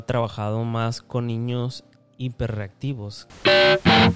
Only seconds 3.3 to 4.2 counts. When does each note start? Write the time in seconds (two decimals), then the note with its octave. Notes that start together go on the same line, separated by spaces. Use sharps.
3.46 F#4 D5
3.86 F2 A2 A3 A#4 G5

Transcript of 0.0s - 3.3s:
he trabajado más con niños hiperreactivos,